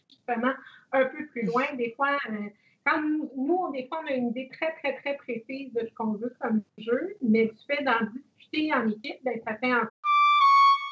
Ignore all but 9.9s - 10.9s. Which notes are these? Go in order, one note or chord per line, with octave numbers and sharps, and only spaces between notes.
D6
C#6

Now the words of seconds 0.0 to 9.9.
justement un peu plus loin. Des fois, euh, quand nous, nous, des fois, on a une idée très, très, très précise de ce qu'on veut comme jeu, mais du fait d'en discuter en équipe, ben, ça fait en